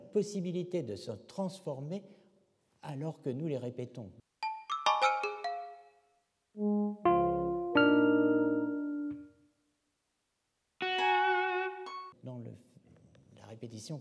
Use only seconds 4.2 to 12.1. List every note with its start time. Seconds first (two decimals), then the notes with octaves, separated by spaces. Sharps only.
4.43 A5
4.70 D6 E6
4.86 D#5 G#5 A5 B5 C#6 D6
5.02 C5 G#5 E6 F6 C#7 D#7
5.23 G#4
5.44 F5
6.58 G#3
7.05 C#2 F3 F4
7.75 A#2 D4 D#4 A#4 F6
10.82 F#4
10.98 G#5 A#5
11.86 C#6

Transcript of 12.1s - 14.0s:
dans le, la répétition